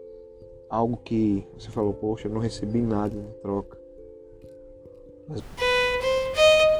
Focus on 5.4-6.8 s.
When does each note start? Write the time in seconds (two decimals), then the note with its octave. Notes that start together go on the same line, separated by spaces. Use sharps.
5.58 B4
6.01 C5
6.35 D#5